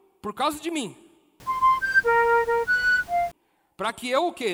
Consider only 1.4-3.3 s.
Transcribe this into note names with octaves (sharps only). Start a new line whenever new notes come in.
C6
C6
G6
A#4
A#4
F#6
F5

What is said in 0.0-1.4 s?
por causa de mim.